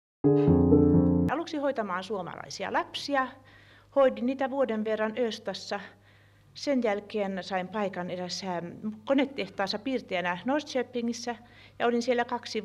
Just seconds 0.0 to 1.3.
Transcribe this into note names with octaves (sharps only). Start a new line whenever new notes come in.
D3 G#4
F2
D3 A4
F2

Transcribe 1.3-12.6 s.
aluksi hoitamaan suomalaisia lapsia. Hoidin niitä vuoden verran Östassa. Sen jälkeen sain paikan erässä konetehtaassa piirteenä Norrköpingissä ja olin siellä kaksi